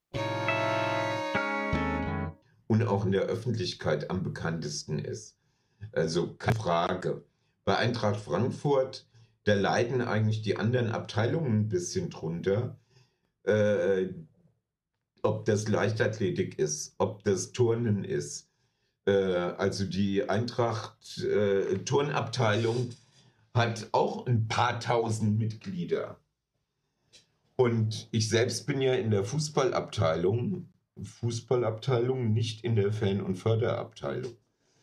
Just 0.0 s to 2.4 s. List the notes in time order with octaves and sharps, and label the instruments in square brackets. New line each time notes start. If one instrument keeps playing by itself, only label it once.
[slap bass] A2 C3 [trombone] F3 [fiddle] D#4 C#5
[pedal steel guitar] E5
G#3 C#4 F6
[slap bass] D#2 G3 C4 [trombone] A4
[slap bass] F2 D#3 [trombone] A2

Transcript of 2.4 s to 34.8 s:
und auch in der Öffentlichkeit am bekanntesten ist. Also keine Frage. Bei Eintracht Frankfurt, da leiden eigentlich die anderen Abteilungen ein bisschen drunter. Äh, ob das Leichtathletik ist, ob das Turnen ist. Äh, also die Eintracht äh, Turnabteilung hat auch ein paar tausend Mitglieder. Und ich selbst bin ja in der Fußballabteilung, Fußballabteilung, nicht in der Fan- und Förderabteilung.